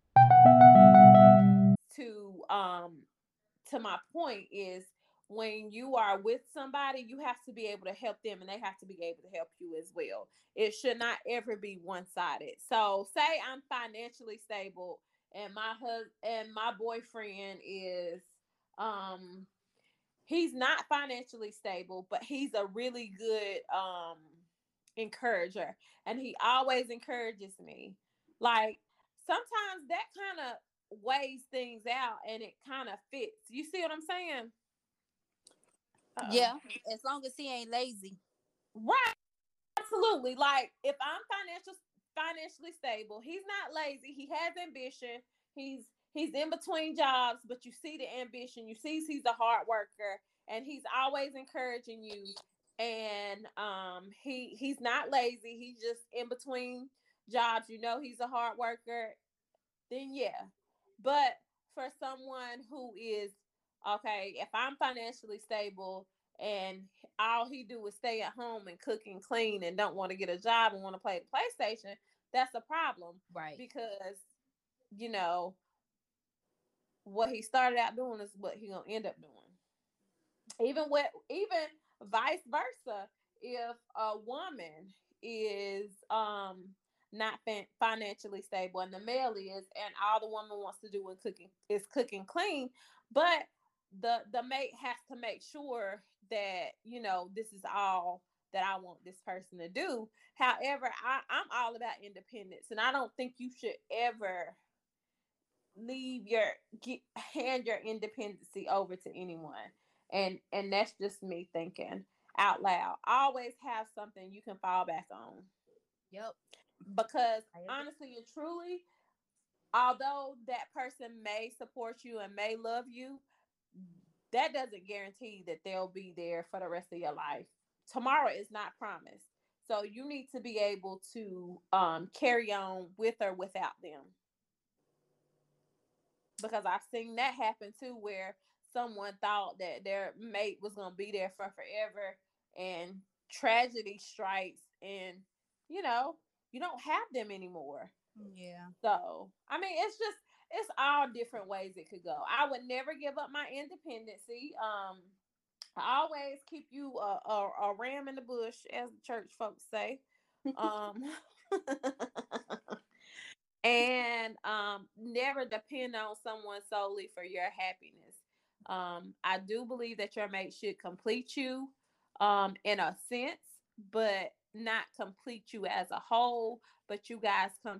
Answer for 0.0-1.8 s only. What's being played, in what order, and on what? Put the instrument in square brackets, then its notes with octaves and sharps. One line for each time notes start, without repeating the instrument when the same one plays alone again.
[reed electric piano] B2 G5
F#5
B3 E5
F#5
G3 E5
F#5
B2
E5
G3